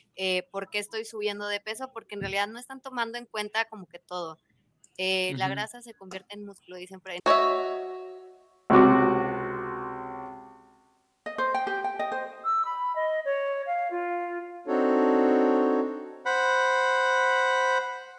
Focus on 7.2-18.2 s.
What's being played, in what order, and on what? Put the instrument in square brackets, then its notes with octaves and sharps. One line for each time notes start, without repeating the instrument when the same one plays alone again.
[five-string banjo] F#4 C#5 D#5 E5
[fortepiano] C#2 C3 F#4 D6
[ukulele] D#5
C5
G5
G4
G5
D#5
C5
[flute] E6
B5
D#5
C#5
F5
F4
[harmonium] C4 D4 D#4 F#4 A4 C#5
[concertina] C5 F#5 B5